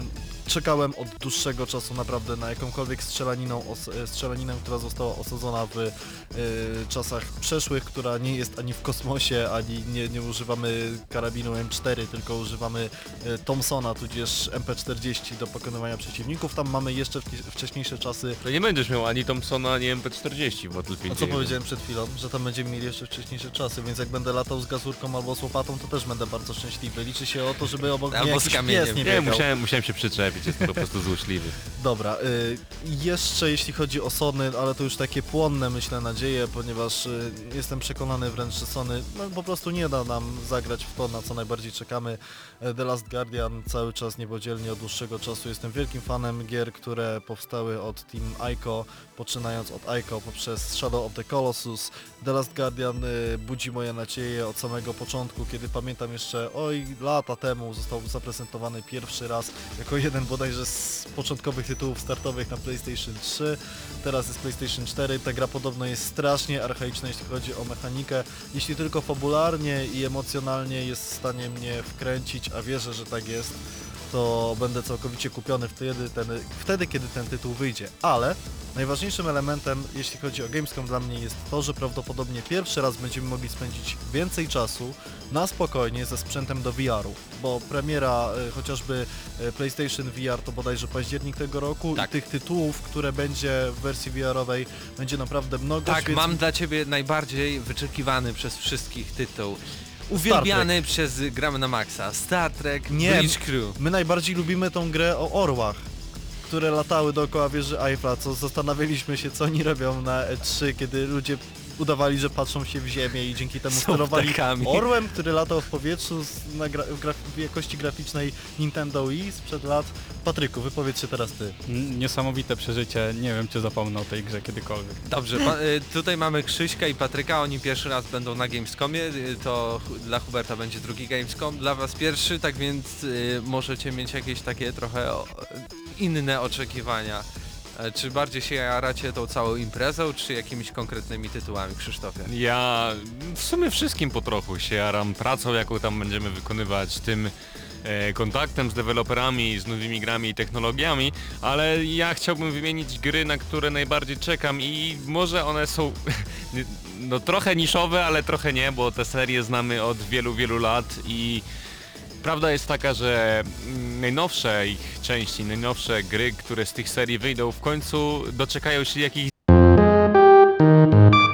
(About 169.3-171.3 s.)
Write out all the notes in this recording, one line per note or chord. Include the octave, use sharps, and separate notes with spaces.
F2
G#3
G4
D#3
G#2
D6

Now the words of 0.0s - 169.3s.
czekałem od dłuższego czasu naprawdę na jakąkolwiek strzelaniną, os- e, strzelaninę, która została osadzona w e, czasach przeszłych, która nie jest ani w kosmosie, ani nie, nie używamy karabinu M4, tylko używamy e, Thompsona, tudzież MP40 do pokonywania przeciwników. Tam mamy jeszcze wcześniejsze czasy. To nie będziesz miał ani Thompsona, ani MP40 w A Battlefield. co powiedziałem przed chwilą? Że tam będziemy mieli jeszcze wcześniejsze czasy, więc jak będę latał z gazurką albo z łopatą, to też będę bardzo szczęśliwy. Liczy się o to, żeby obok Albo mnie z jakiś pies nie Nie, biegał. musiałem, musiałem się przyczepić, jestem po prostu złośliwy. Dobra, y, jeszcze jeśli chodzi o Sony, ale to już takie płonne myślę nadzieje, ponieważ y, jestem przekonany wręcz, że Sony no, po prostu nie da nam zagrać w to, na co najbardziej czekamy. E, The Last Guardian cały czas niepodzielnie od dłuższego czasu jestem wielkim fanem gier, które powstały od Team Ico, poczynając od Ico poprzez Shadow of the Colossus. The Last Guardian y, budzi moje nadzieje od samego początku, kiedy pamiętam jeszcze, oj, lata temu został zaprezentowany pierwszy raz jako jeden bodajże z początkowych tytułów startowych na PlayStation 3. Teraz jest PlayStation 4. Ta gra podobno jest strasznie archaiczna, jeśli chodzi o mechanikę. Jeśli tylko fabularnie i emocjonalnie jest w stanie mnie wkręcić, a wierzę, że tak jest, to będę całkowicie kupiony wtedy, ten, wtedy kiedy ten tytuł wyjdzie. Ale najważniejszym elementem, jeśli chodzi o Gamescom dla mnie jest to, że prawdopodobnie pierwszy raz będziemy mogli spędzić więcej czasu na spokojnie ze sprzętem do VR-u, bo premiera y, chociażby y, PlayStation VR to bodajże październik tego roku Tak. i tych tytułów, które będzie w wersji VR-owej będzie naprawdę mnogo. Tak, mam dla Ciebie najbardziej wyczekiwany przez wszystkich tytuł. Uwielbiany przez Gramy na Maxa. Star Trek Nie. Bridge Crew. My najbardziej lubimy tą grę o orłach, które latały dookoła wieży Eiffla, co zastanawialiśmy się, co oni robią na E3, kiedy ludzie udawali, że patrzą się w ziemię i dzięki temu Są sterowali ptakami. orłem, który latał w powietrzu z, na gra, w, graf, w jakości graficznej Nintendo Wii sprzed lat. Patryku, wypowiedz się teraz ty. N- Niesamowite przeżycie, nie wiem czy zapomnę o tej grze kiedykolwiek. Dobrze, pa, y, tutaj mamy Krzyśka i Patryka, oni pierwszy raz będą na Gamescomie, y, to hu- dla Huberta będzie drugi Gamescom, dla was pierwszy, tak więc y, możecie mieć jakieś takie trochę o, inne oczekiwania. E, Czy bardziej się jaracie tą całą imprezą, czy jakimiś konkretnymi tytułami, Krzysztofie? Ja w sumie wszystkim po trochu się jaram pracą, jaką tam będziemy wykonywać, tym e, kontaktem z deweloperami, z nowymi grami i technologiami, ale ja chciałbym wymienić gry, na które najbardziej czekam i może one są no trochę niszowe, ale trochę nie, bo te serie znamy od wielu, wielu lat i Prawda jest taka, że najnowsze ich części, najnowsze gry, które z tych serii wyjdą, w końcu doczekają się jakichś